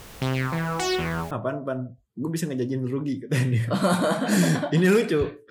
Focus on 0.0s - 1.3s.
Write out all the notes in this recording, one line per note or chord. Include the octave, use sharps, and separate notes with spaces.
C3
E3
F#4
E2